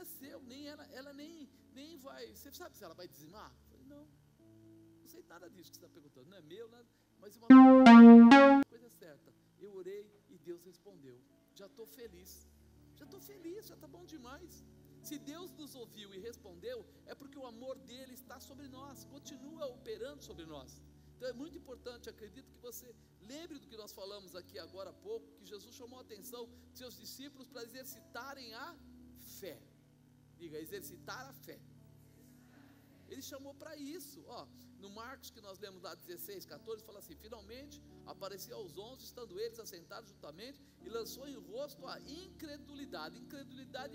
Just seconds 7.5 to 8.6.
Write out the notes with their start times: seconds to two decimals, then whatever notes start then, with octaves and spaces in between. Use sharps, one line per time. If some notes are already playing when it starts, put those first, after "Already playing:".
Already playing: C4
7.86 A#3
8.31 C#4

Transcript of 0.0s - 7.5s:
é seu, nem ela, ela nem, nem vai. Você sabe se ela vai dizimar? Eu falei: não, não sei nada disso que você está perguntando, não é meu, nada, mas uma